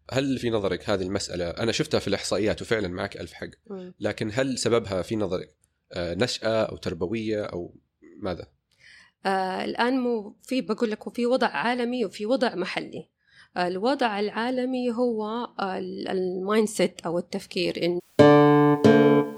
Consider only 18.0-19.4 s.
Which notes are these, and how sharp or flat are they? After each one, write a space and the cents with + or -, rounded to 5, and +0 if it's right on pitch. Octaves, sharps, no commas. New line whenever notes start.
D3 +0 D5 -5
D3 -25 A3 +45 B4 +45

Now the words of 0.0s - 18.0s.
هل في نظرك هذه المسألة أنا شفتها في الإحصائيات وفعلا معك ألف حق لكن هل سببها في نظرك آه، نشأة أو تربوية أو ماذا؟ آه الآن مو في بقول لك في وضع عالمي وفي وضع محلي. آه، الوضع العالمي هو آه، ال mindset أو التفكير